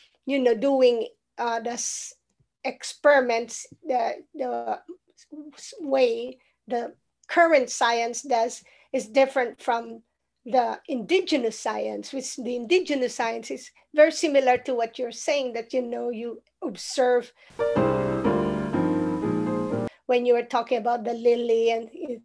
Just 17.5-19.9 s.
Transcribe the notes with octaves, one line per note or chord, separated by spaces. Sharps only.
A#4 D5
C2 C3 G3 D4 G#4 C5
D2 D3 G3 D4 F4 A#4
G2 F3 C4 D#4
A#2 F3 G#3 D#4 G#4
G#4 C5
A#2 G3 D4 A#4